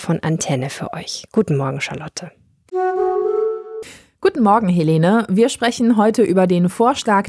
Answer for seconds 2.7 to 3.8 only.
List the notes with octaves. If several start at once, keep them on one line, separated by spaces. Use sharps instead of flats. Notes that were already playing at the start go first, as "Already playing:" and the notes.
F#4
G#4
A4